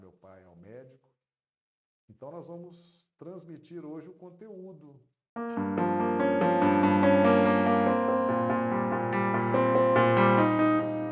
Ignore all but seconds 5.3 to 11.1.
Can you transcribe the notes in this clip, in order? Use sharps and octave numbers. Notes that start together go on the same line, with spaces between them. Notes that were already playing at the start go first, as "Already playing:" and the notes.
A#3
G2
F3
A#3
C#4
F3
G2
G2
C#4
A#3
A#3
A#3
C4
C4
A#2
A#2
G3
A#2
G3
A#2
C4
C4
A#2
G3
D#4
D#4
D#4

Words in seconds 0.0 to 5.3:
meu pai ao médico. Então nós vamos transmitir hoje o conteúdo,